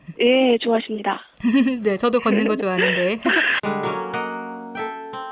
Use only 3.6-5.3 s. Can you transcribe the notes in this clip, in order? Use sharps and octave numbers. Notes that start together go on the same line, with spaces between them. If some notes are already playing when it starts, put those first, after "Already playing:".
D3 G3 G#3
F#3 A#3 C#4
A#3 D#5 F#5
A4 E5 G5
C4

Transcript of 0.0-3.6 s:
예, 좋아하십니다. 네, 저도 걷는 거 좋아하는데.